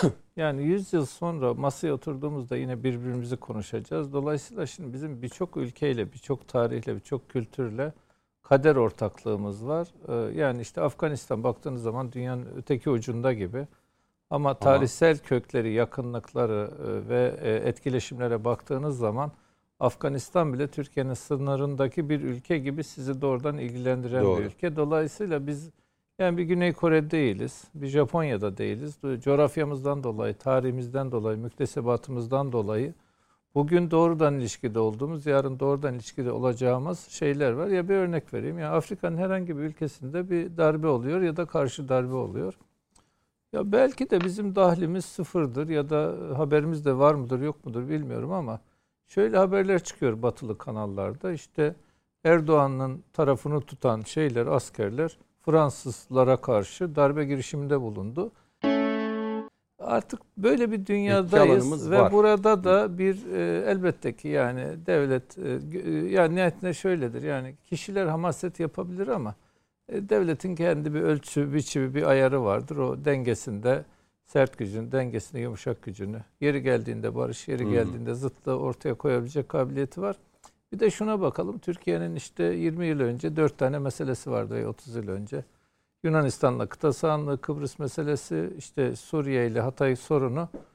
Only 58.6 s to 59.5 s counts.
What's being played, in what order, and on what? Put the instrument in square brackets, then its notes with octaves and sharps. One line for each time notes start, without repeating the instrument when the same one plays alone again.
[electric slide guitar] A3 [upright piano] C#4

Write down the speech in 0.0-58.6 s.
yani 100 yıl sonra masaya oturduğumuzda yine birbirimizi konuşacağız. Dolayısıyla şimdi bizim birçok ülkeyle, birçok tarihle, birçok kültürle kader ortaklığımız var. Ee, yani işte Afganistan baktığınız zaman dünyanın öteki ucunda gibi. Ama tarihsel kökleri, yakınlıkları e, ve e, etkileşimlere baktığınız zaman Afganistan bile Türkiye'nin sınırındaki bir ülke gibi sizi doğrudan ilgilendiren Doğru. bir ülke. Dolayısıyla biz yani bir Güney Kore değiliz, bir Japonya'da değiliz. Coğrafyamızdan dolayı, tarihimizden dolayı, müktesebatımızdan dolayı bugün doğrudan ilişkide olduğumuz, yarın doğrudan ilişkide olacağımız şeyler var. Ya bir örnek vereyim. Ya Afrika'nın herhangi bir ülkesinde bir darbe oluyor ya da karşı darbe oluyor. Ya belki de bizim dahlimiz sıfırdır ya da haberimiz de var mıdır yok mudur bilmiyorum ama Şöyle haberler çıkıyor batılı kanallarda. İşte Erdoğan'ın tarafını tutan şeyler, askerler Fransızlara karşı darbe girişiminde bulundu.